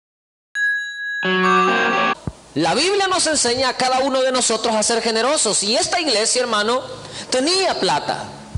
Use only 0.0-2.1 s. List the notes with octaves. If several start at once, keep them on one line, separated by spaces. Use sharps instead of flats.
G#6
F#3
C#6 D6 G6
A#3 C4
G4 C#5